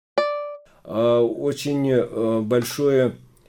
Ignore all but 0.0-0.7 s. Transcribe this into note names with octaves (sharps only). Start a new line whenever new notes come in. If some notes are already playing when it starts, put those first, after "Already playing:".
D5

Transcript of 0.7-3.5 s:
э, очень э, большое,